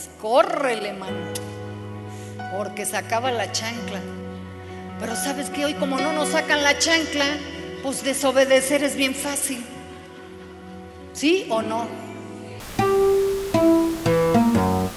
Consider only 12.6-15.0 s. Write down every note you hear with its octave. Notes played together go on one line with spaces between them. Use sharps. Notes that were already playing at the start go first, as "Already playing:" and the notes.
G4
E4
E3
A#3
F#2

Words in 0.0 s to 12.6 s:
córrele, mano. Porque sacaba la chancla. Pero sabes que hoy como no nos sacan la chancla, Pues desobedecer es bien fácil. ¿Sí o no?